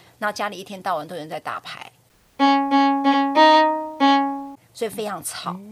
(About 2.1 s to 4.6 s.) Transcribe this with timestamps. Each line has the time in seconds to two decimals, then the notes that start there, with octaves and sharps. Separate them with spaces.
2.40 C#4
2.72 C#4
3.05 C#4
3.36 D#4
4.00 C#4